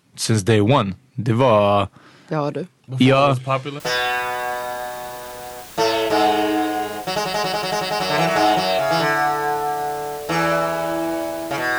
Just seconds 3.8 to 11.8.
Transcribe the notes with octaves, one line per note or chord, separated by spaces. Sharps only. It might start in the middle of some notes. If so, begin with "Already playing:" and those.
B2 B3
A2 A3
G#2 G#3
F#3
G#3
F#3
G#3
F#3
G#3
F#3
G#3
F#3
G#3
F#2 F#3
D3
E3
F#3
G#2 G#3
F#2 F#3
C#3
E3
D3
E2 E3
C#3
B2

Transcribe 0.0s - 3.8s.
since day one. Det var, Det har du. Before Ja.